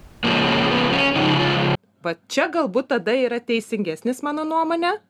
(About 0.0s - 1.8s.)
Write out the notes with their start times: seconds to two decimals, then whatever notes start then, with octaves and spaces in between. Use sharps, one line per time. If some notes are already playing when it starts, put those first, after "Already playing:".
0.24 C#3 F3 G#3 A#3
0.47 A#3
0.71 B3
0.92 C#4
1.16 C#3 F3 G#3 D#4
1.39 F4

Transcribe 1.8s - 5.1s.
Va čia galbūt tada yra teisingesnis mano nuomonė